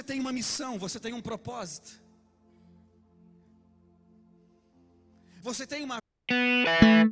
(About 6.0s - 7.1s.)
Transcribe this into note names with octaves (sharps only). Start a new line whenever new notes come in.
B3
B4 E5
A3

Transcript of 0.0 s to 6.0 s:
tem uma missão, você tem um propósito. Você tem uma